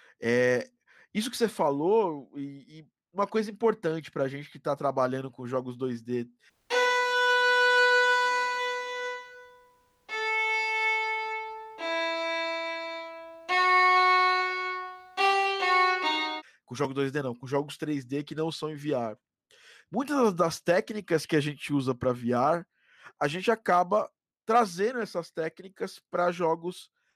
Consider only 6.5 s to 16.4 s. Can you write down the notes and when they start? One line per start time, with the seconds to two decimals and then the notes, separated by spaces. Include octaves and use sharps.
6.70 B4
10.09 A4
11.78 E4
13.48 F#4
15.17 G4
15.60 F#4
16.02 D#4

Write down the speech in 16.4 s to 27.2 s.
com jogos 2D não, com jogos 3D que não são em VR. Muitas das técnicas que a gente usa para VR, a gente acaba trazendo essas técnicas para jogos